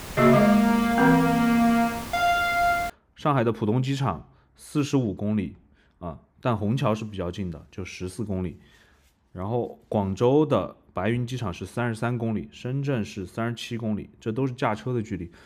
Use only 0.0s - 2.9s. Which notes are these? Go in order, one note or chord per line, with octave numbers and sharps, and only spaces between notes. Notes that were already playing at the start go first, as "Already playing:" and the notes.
C#3 A#3 F#4 D#5
G#3 A#3
E3 C4
F5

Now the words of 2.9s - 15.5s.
上海的浦东机场四十五公里啊，但虹桥是比较近的，就十四公里。然后广州的白云机场是三十三公里，深圳是三十七公里，这都是驾车的距离。